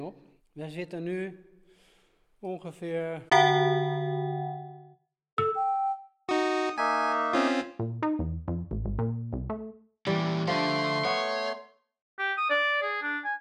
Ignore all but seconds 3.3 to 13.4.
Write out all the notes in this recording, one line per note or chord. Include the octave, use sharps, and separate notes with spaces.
D3 F#4 F#5 G5
A4 E6
G5
D#4 F#4 D#6
A#3 D#4 E5 G#5
C4 C#4 F4
A#2
D#4
E2
F2
A1
G#1
A#2
C2
A3
A#2 E3 G3 D5
D3 F3 A3 A4 C6
B3 C#5
G4
D#6
D5
G#4
D4
G#5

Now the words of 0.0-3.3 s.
op. We zitten nu ongeveer